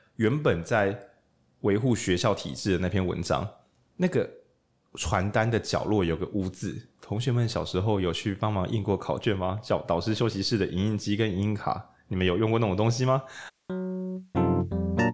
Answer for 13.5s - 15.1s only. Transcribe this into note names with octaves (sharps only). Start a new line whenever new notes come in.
F#3
F#2 C3 F3 D#4 F4 A4
F2 G3
A#2 F#3 A#3 D4 A5 A#5